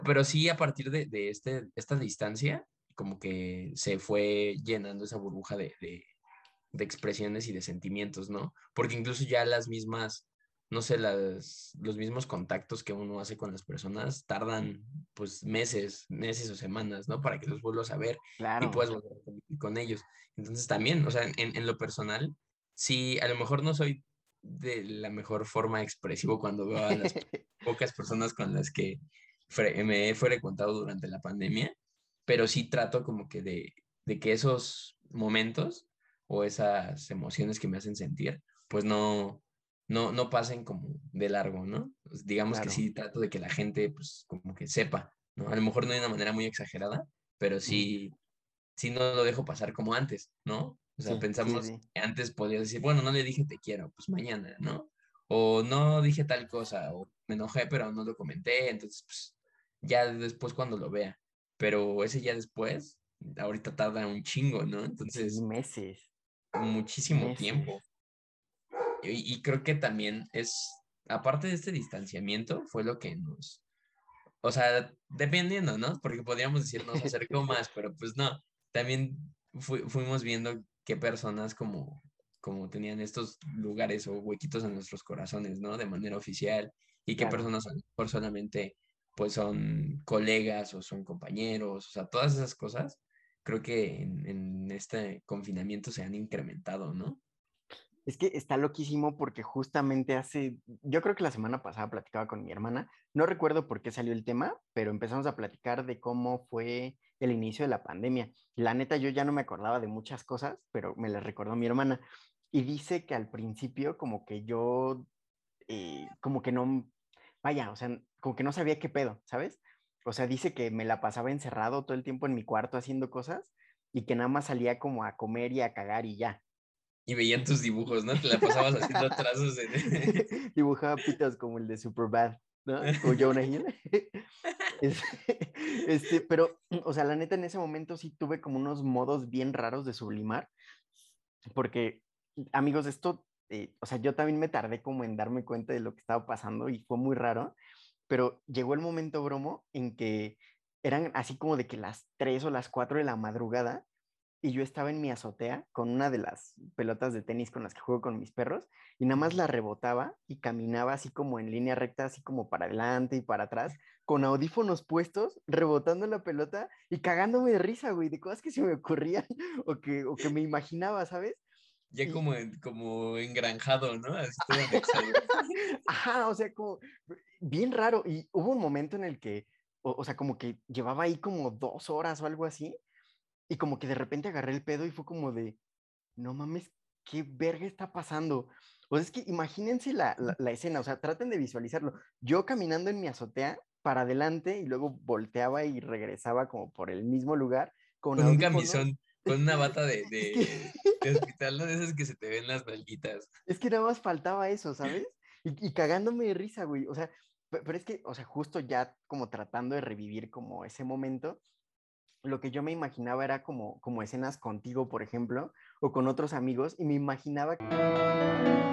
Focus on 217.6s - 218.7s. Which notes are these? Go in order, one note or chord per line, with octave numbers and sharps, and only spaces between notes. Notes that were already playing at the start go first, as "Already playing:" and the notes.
Already playing: A2
E3 E4
E3
E4
E3
D4
A2
B3
E3 C#4